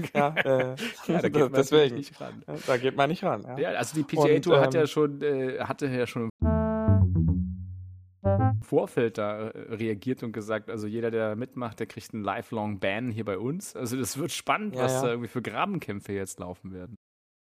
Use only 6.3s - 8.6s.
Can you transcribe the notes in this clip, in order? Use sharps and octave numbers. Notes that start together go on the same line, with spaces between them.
E2 A3
G2
F#2
E2
F#2
G2 G3
A2 C4